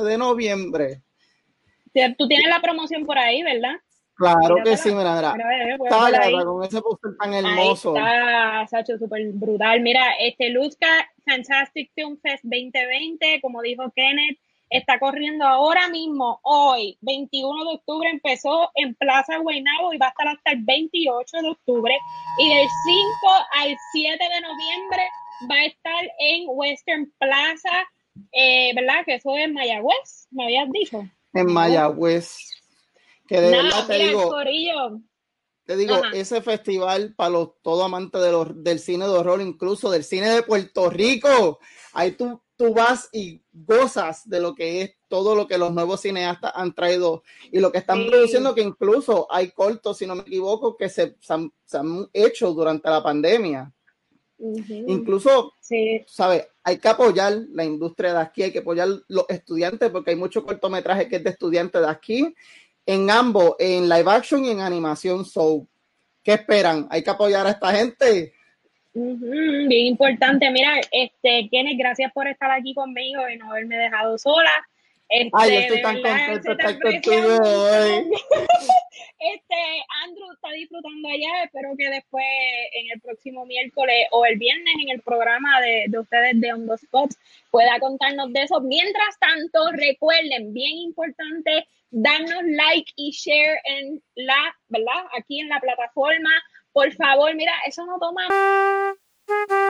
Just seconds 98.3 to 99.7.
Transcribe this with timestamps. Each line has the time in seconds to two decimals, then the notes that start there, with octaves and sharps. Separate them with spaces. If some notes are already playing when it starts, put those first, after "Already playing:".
Already playing: G4
99.29 G#4
99.49 G4